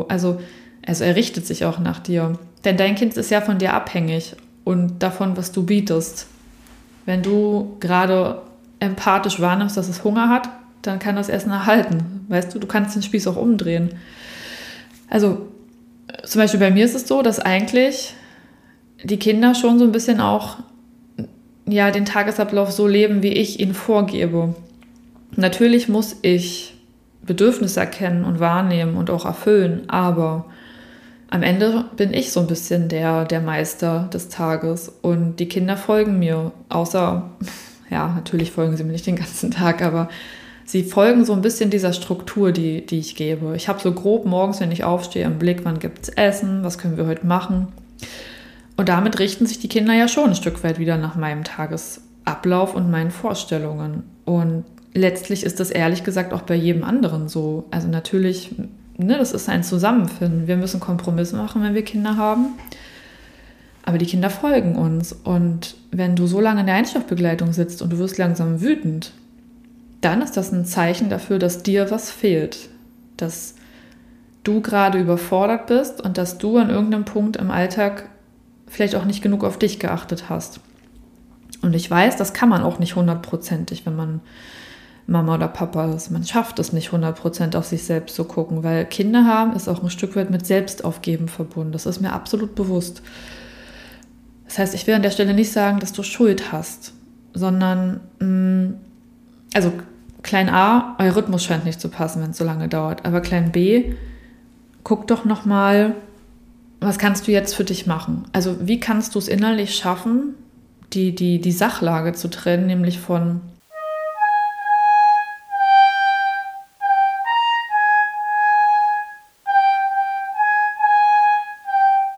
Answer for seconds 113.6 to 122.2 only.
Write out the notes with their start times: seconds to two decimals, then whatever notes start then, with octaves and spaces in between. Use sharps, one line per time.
113.73 D#5
114.17 G#5
114.61 G#5
115.49 G5
116.82 G5
117.26 A#5
117.70 G#5
118.13 G#5
119.47 G5
119.91 G5
120.35 G#5
120.79 G#5
121.67 G5